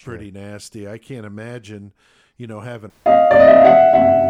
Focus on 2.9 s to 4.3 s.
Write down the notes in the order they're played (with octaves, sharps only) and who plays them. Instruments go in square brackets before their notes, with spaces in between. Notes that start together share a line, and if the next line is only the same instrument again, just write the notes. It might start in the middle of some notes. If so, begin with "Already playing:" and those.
[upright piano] D#5 F5
D5
D#5
E5
F5
E5 F#5
E5 F#5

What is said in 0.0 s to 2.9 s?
sure. pretty nasty. I can't imagine, you know, having